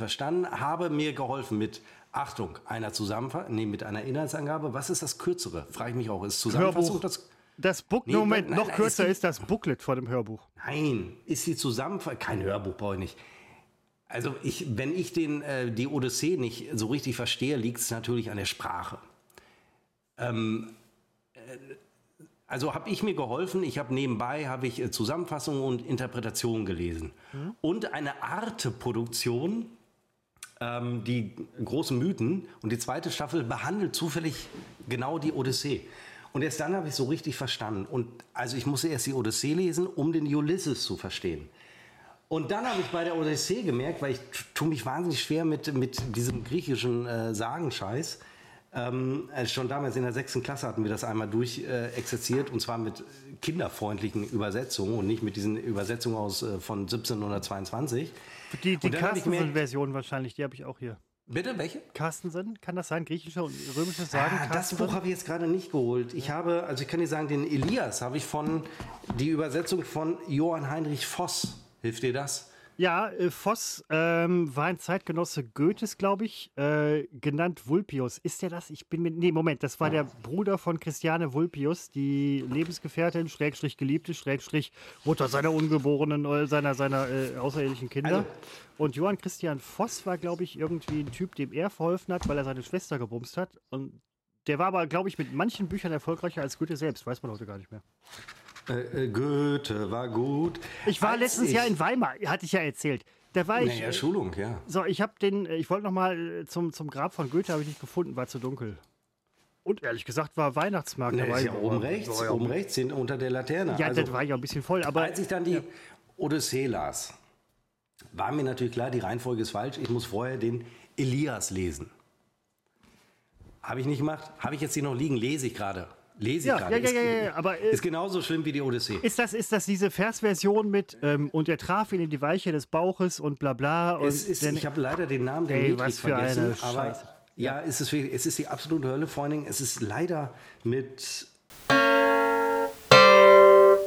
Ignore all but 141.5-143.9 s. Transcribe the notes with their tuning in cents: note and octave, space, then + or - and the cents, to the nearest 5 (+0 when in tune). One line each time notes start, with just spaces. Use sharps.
A#3 -30 C#4 +0
G3 +0 C5 -15